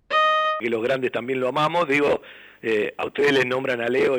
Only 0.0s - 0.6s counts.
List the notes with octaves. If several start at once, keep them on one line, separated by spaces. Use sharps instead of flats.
D#5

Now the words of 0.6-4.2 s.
que los grandes también lo amamos, digo, eh, a ustedes les nombran a Leo